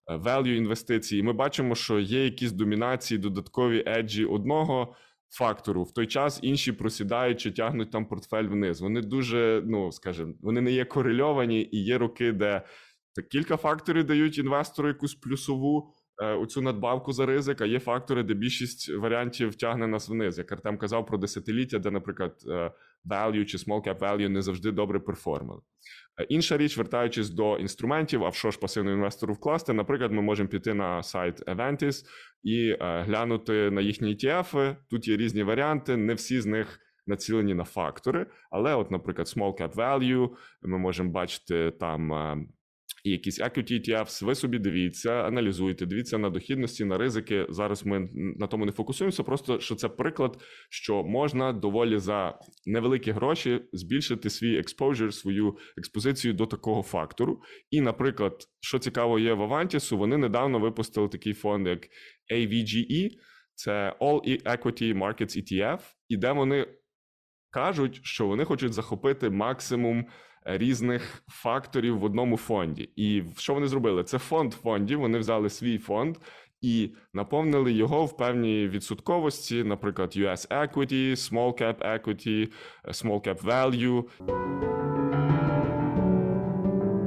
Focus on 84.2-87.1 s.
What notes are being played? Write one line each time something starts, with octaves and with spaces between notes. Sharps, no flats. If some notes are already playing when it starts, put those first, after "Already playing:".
Already playing: F#2
F#3 B4
C#3
B3 A4
D2
C#3
D2
E3 D4
E1 D4
D3 D4
E2
F#3 A3
F#1
G3
E3
G3 D4
A2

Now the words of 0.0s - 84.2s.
е, value інвестиції. Ми бачимо, що є якісь домінації, додаткові еджі одного фактору. В той час інші просідають чи тягнуть там портфель вниз. Вони дуже, ну скажімо, вони не є корельовані, і є роки, де так, кілька факторів дають інвестору якусь плюсову е, оцю надбавку за ризик, а є фактори, де більшість варіантів тягне нас вниз. Як Артем казав про десятиліття, де, наприклад, е, value чи small cap value не завжди добре перформили. Е, інша річ, вертаючись до інструментів, а в що ж пасивному інвестору вкласти, наприклад, ми можемо піти на сайт Eventis і глянути на їхні ETF. Тут є різні варіанти, не всі з них націлені на фактори, але, от, наприклад, small cap value, ми можемо бачити там і якісь equity ETFs, ви собі дивіться, аналізуйте, дивіться на дохідності, на ризики. Зараз ми на тому не фокусуємося. Просто що це приклад, що можна доволі за невеликі гроші збільшити свій exposure, свою експозицію до такого фактору. І, наприклад, що цікаво є в Avantis, вони недавно випустили такий фонд, як AVGE, це All Equity Markets ETF, і де вони кажуть, що вони хочуть захопити максимум різних факторів в одному фонді. І що вони зробили? Це фонд фондів. Вони взяли свій фонд і наповнили його в певній відсотковості, наприклад, US Equity, Small Cap Equity, Small Cap Value,